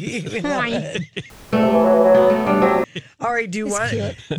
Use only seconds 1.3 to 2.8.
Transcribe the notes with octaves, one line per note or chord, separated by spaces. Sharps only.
E2 A3
C3
E3
F#3
E3
F#3
B3
A3
G3 D4
F#3 C4